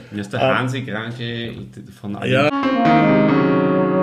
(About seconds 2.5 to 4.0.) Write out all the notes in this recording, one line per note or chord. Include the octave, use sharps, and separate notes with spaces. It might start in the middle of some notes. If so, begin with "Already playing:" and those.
Already playing: C#4
C4
A#3
D#3
G#3
C3
C#3 F#3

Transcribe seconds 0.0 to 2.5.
Er ist der Ähm, Hansi Kranke von Ja.